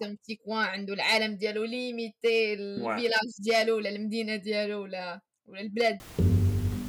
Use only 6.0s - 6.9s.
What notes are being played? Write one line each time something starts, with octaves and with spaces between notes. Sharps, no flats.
G1 F2